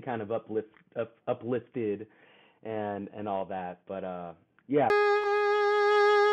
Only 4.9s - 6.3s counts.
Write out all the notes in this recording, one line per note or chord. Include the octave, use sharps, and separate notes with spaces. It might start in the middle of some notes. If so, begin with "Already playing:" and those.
Already playing: G#4
G#4